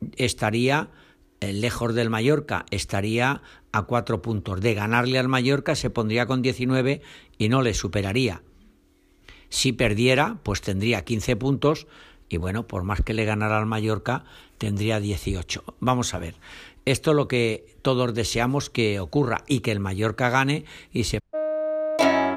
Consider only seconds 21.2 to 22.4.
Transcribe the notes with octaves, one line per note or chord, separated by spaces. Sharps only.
D#4
F#2 C#4 D#4 E4